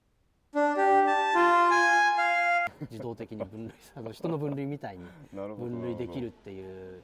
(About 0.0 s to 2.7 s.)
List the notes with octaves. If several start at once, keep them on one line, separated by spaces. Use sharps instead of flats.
D4
G4
A5
F4
G#5
F5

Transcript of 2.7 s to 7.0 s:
自動的に分類あの 人の分類みたいに分類できるっていう。